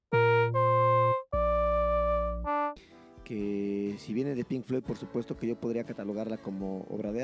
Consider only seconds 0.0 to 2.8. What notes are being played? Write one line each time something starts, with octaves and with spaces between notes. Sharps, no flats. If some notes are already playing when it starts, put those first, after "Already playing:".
A#2 A#4
C5
A#1 D5
D4